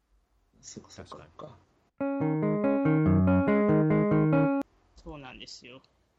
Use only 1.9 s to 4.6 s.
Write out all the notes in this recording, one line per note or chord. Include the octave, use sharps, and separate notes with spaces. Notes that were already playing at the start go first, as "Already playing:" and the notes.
C#4
D#3
G#3
C#4
D#3
F#2
C#4
G#3
D#3
G#3
D#3
C#4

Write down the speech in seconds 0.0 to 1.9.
そっかそっかそっか。